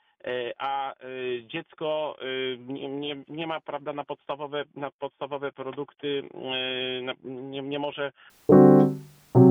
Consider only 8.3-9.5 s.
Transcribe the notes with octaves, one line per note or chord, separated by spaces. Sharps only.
D3 G3 C4 F#4
C3 F#3